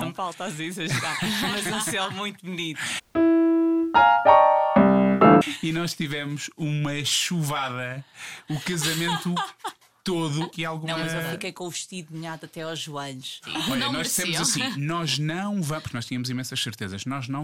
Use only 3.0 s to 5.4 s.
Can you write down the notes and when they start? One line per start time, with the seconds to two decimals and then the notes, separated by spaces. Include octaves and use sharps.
3.15 E4
3.94 F5 G#5 A#5 F6
4.25 D5 D#5 G5 A5 A#5 C#6
4.76 C2
5.21 D#1 D3 E3 A3 F5 E6